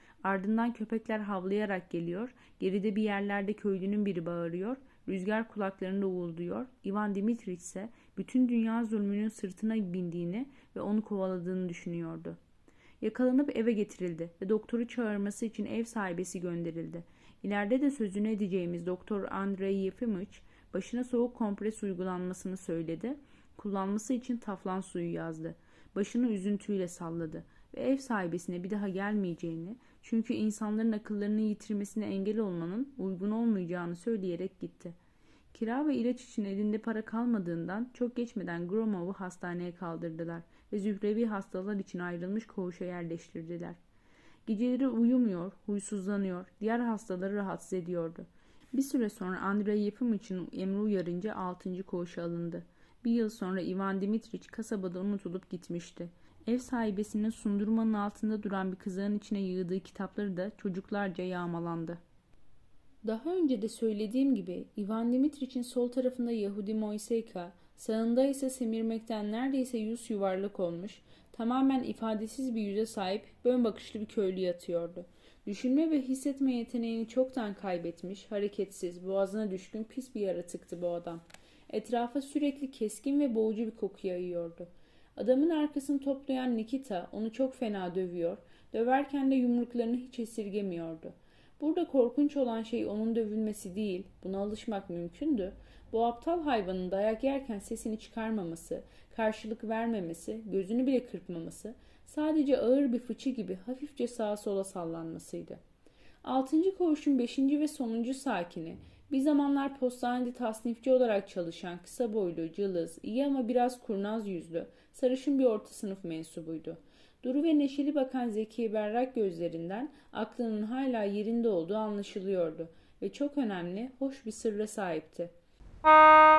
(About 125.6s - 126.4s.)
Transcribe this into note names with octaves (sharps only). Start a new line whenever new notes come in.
D#4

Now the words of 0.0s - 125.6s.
Ardından köpekler havlayarak geliyor, geride bir yerlerde köylünün biri bağırıyor, rüzgar kulaklarında uğulduyor. Ivan Dimitriç ise bütün dünya zulmünün sırtına bindiğini ve onu kovaladığını düşünüyordu. Yakalanıp eve getirildi ve doktoru çağırması için ev sahibesi gönderildi. İleride de sözünü edeceğimiz Doktor Andrei Yefimich başına soğuk kompres uygulanmasını söyledi. Kullanması için taflan suyu yazdı. Başını üzüntüyle salladı ve ev sahibesine bir daha gelmeyeceğini, çünkü insanların akıllarını yitirmesine engel olmanın uygun olmayacağını söyleyerek gitti. Kira ve ilaç için elinde para kalmadığından çok geçmeden Gromov'u hastaneye kaldırdılar ve zührevi hastalar için ayrılmış koğuşa yerleştirdiler. Geceleri uyumuyor, huysuzlanıyor, diğer hastaları rahatsız ediyordu. Bir süre sonra Andrei yapım için emri uyarınca 6. koğuşa alındı. Bir yıl sonra Ivan Dimitrich kasabada unutulup gitmişti. Ev sahibesinin sundurmanın altında duran bir kızağın içine yığdığı kitapları da çocuklarca yağmalandı. Daha önce de söylediğim gibi Ivan Dimitrich'in sol tarafında Yahudi Moiseyka, sağında ise semirmekten neredeyse yüz yuvarlak olmuş, tamamen ifadesiz bir yüze sahip bön bakışlı bir köylü yatıyordu. Düşünme ve hissetme yeteneğini çoktan kaybetmiş, hareketsiz, boğazına düşkün pis bir yaratıktı bu adam. Etrafa sürekli keskin ve boğucu bir koku yayıyordu. Adamın arkasını toplayan Nikita onu çok fena dövüyor, döverken de yumruklarını hiç esirgemiyordu. Burada korkunç olan şey onun dövülmesi değil, buna alışmak mümkündü. Bu aptal hayvanın dayak yerken sesini çıkarmaması, karşılık vermemesi, gözünü bile kırpmaması, sadece ağır bir fıçı gibi hafifçe sağa sola sallanmasıydı. Altıncı koğuşun beşinci ve sonuncu sakini, bir zamanlar postanede tasnifçi olarak çalışan kısa boylu, cılız, iyi ama biraz kurnaz yüzlü, sarışın bir orta sınıf mensubuydu. Duru ve neşeli bakan zeki berrak gözlerinden aklının hala yerinde olduğu anlaşılıyordu ve çok önemli, hoş bir sırra sahipti.